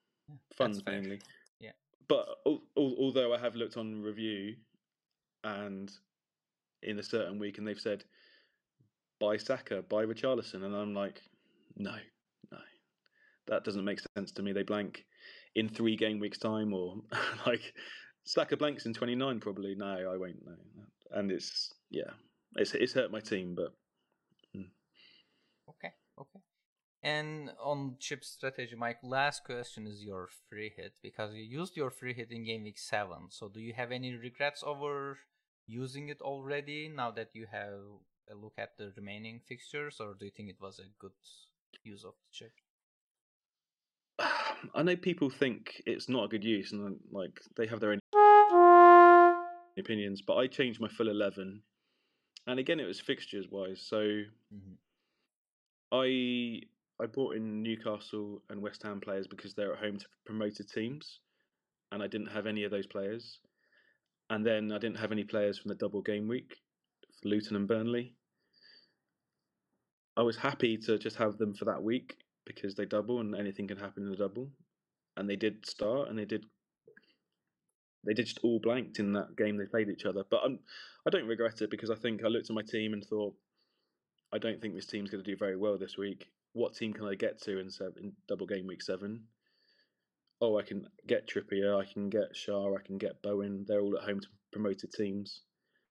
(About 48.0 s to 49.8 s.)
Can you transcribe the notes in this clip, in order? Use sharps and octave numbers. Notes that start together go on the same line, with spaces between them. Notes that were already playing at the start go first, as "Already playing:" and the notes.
G#4
F4